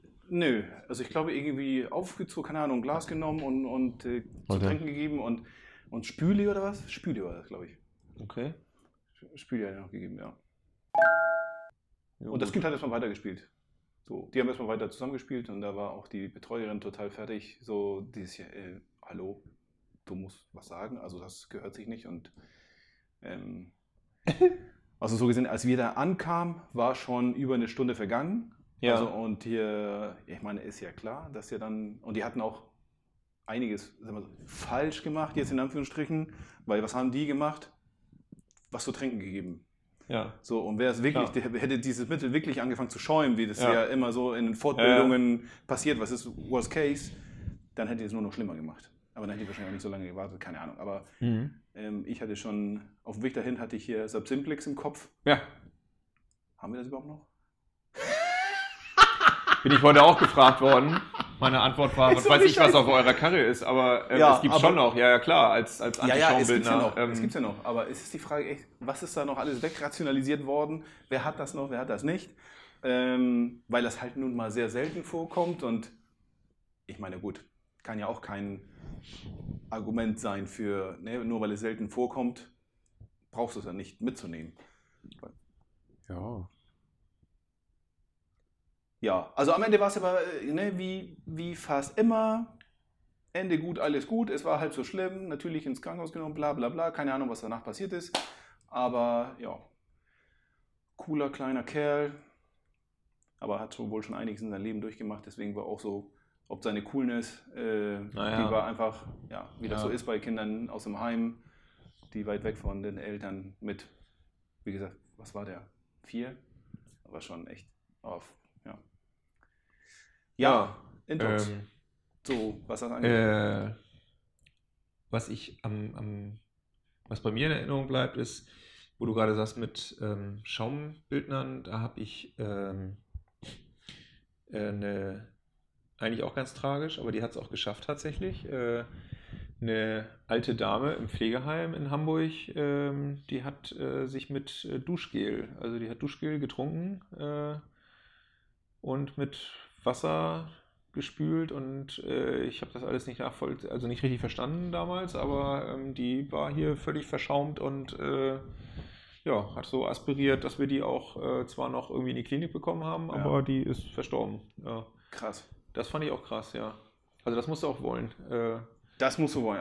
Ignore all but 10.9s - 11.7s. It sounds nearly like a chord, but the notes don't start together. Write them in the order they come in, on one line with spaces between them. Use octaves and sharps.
G#5 E5 G6 F6